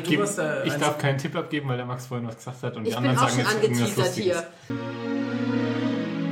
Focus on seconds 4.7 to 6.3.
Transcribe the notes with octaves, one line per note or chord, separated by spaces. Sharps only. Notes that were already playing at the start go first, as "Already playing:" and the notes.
Already playing: A#2 A#3 C#4 A#4
B3 B4
D#4 D#5
E3 G#3 C#4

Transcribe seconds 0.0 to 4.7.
Du hast da Ich darf keinen Tipp abgeben, weil der Max vorhin was gesagt hat und die Ich bin anderen auch sagen schon jetzt irgendwas angeteasert Lustiges.